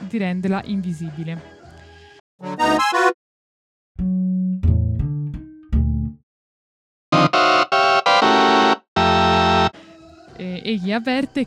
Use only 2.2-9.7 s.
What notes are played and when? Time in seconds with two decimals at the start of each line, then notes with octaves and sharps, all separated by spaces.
2.42 D3 F#3
2.59 D2 B3 D#4 A#5
2.79 G#5 C6 E6
2.93 F4 F#4 B4
3.99 F#3
4.63 E2 A2
4.99 D3
5.34 D#4
5.73 D2 A#2
7.12 D3 D#3 F3 C4 D#4
7.33 D#4 F#4 C5 C#5 E5 F5
7.72 G4 C#5 E5 F5
8.06 B4 C5 D5 F5 G5 B5
8.22 A3 C#4 E4 F#4 G4 A#4
8.96 F2 A3 G4 E5 A#5